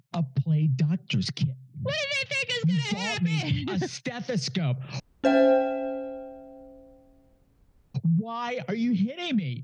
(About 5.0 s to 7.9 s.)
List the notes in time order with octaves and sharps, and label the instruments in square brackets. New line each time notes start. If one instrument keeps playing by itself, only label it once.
[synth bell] C#4 C5 E5 G5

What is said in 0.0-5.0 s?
a play doctor's kit. What do they think is going to bought happen? a stethoscope.